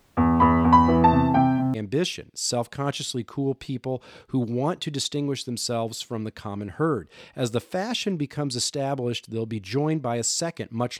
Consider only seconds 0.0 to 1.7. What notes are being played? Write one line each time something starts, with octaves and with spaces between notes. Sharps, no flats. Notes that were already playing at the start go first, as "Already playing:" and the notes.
E2
E2 B5
E2
B5
E3
A5
C3
C3 G5
C3